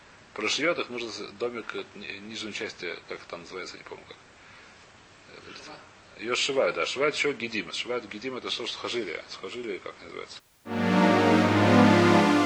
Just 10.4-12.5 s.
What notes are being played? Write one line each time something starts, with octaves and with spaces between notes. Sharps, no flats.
G#2 F#3 A#3 D4
D#4
G#2 F3 G#3 B3 D4 F4
D4 F4